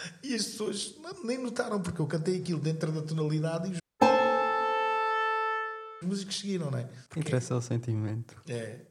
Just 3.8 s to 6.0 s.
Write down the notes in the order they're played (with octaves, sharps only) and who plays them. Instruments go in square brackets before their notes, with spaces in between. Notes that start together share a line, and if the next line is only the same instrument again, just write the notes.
[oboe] A4 [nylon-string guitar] C5 G#5 A5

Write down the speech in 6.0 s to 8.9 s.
músicos seguiram, não é? Porque... Interessa o sentimento. É.